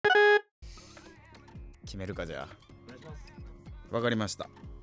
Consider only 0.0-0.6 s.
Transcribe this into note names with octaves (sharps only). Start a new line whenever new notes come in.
G#4
F#5
G#4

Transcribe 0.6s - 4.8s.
決めるかじゃあ。わかりました。